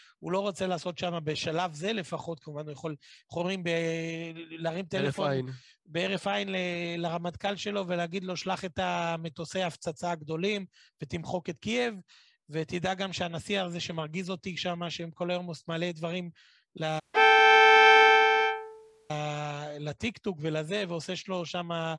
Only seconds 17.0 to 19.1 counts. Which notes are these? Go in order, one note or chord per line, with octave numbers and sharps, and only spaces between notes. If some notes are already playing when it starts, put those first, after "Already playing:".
A4 G5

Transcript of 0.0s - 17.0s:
הוא לא רוצה לעשות שם בשלב זה לפחות, כמובן הוא יכול, איך אומרים, להרים טלפון... עין. בהרף עין ל- לרמטכ"ל שלו ולהגיד לו, שלח את המטוסי ההפצצה הגדולים ותמחוק את קייב, ותדע גם שהנשיא הזה שמרגיז אותי שם, שהם כל היום מעלה דברים